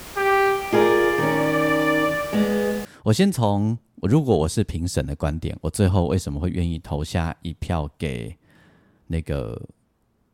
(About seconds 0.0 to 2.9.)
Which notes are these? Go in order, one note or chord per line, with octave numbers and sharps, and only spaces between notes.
G4
F4 G#4 A#4 D5
D#3 C#4
G#3 B3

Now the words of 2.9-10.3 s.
我先从我如果我是评审的观点，我最后为什么会愿意投下一票给那个